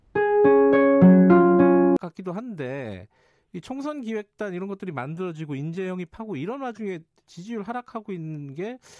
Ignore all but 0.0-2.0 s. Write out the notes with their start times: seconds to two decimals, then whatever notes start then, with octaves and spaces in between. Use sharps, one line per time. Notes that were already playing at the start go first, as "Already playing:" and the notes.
0.15 G#4
0.44 C#4
0.73 C#5
1.01 F#3
1.30 F4
1.59 C#4